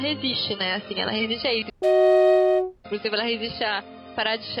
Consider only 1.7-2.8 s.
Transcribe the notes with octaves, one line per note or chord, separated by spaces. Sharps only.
F#4 D#5